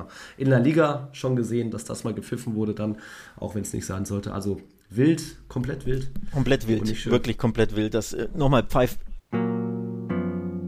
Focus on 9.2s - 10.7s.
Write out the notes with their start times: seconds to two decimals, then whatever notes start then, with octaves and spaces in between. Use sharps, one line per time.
9.33 A#2 F#3 A#3
10.09 F#2 F3 B3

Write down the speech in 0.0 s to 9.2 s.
wir in der Liga schon gesehen, dass das mal gepfiffen wurde dann, auch wenn es nicht sein sollte. Also wild, komplett wild. Komplett wild, nicht schön. wirklich komplett wild. Das äh, nochmal pfeif,